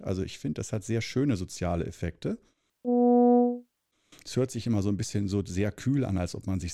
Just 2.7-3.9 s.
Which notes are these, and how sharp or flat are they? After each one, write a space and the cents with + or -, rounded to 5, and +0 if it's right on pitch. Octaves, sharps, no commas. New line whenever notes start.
B3 -25